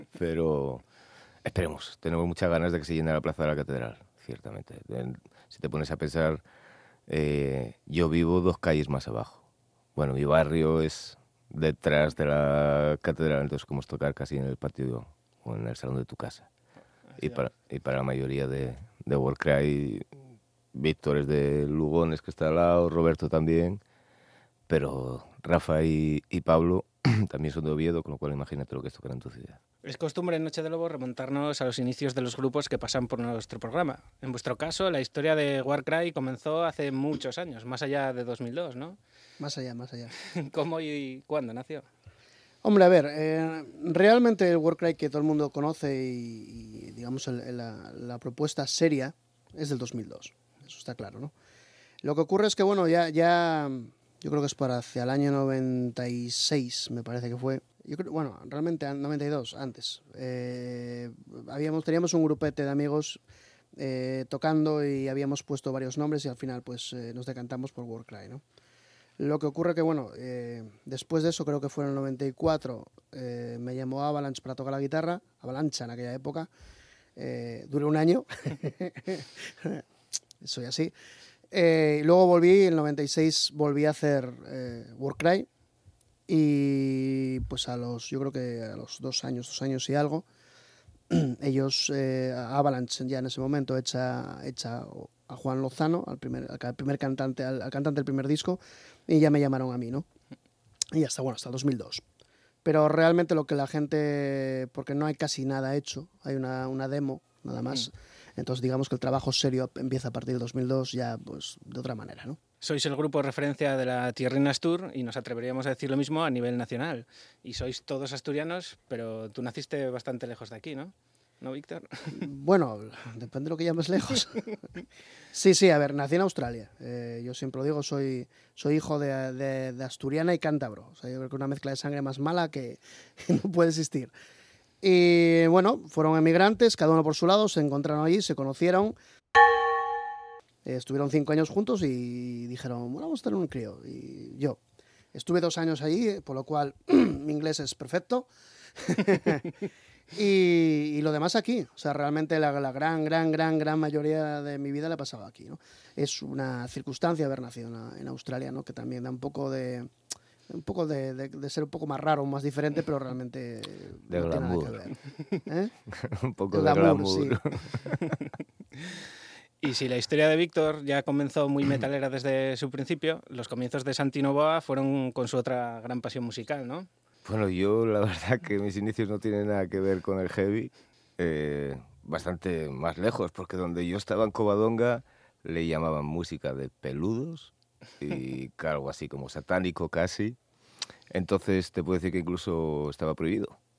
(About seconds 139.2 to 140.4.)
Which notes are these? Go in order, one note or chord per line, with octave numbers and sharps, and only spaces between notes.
A#4 G5 G#5 C#6 A6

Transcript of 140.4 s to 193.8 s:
eh, estuvieron cinco años juntos y dijeron, bueno, vamos a tener un crío. Y yo estuve dos años allí, por lo cual mi inglés es perfecto. Y, y lo demás aquí. O sea, realmente la, la gran, gran, gran, gran mayoría de mi vida la he pasado aquí, ¿no? Es una circunstancia haber nacido en, en Australia, ¿no? Que también da un poco de un poco de, de- de ser un poco más raro, más diferente, pero realmente De no tiene nada glamour. que ver. ¿Eh? Un poco El de glamour, glamour. Y si la historia de Víctor ya comenzó muy metalera desde su principio, los comienzos de Santi Novoa fueron con su otra gran pasión musical, ¿no? Bueno, yo la verdad que mis inicios no tienen nada que ver con el heavy, eh, bastante más lejos, porque donde yo estaba en Covadonga le llamaban música de peludos y algo así como satánico casi. Entonces te puedo decir que incluso estaba prohibido